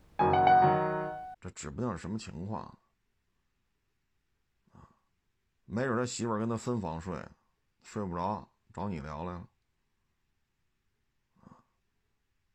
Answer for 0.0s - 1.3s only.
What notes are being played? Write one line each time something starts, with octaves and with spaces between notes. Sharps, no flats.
F#1 F#2 D#3 F#3 G#5
F#5
F#5
D#3 F#3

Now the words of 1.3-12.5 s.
这指不定是什么情况，啊，没准他媳妇跟他分房睡，睡不着，找你聊来了，啊，